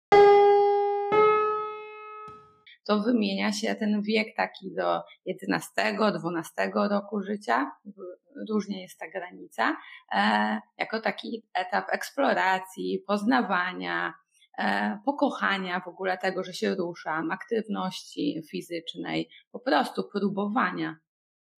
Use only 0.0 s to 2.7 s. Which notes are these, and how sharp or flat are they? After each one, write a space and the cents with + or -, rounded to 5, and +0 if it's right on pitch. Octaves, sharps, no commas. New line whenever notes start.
G#4 -40
G#4 +45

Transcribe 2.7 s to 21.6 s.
to wymienia się ten wiek taki do 11-12 roku życia, różnie jest ta granica, e, jako taki etap eksploracji, poznawania, e, pokochania w ogóle tego, że się ruszam, aktywności fizycznej, po prostu próbowania.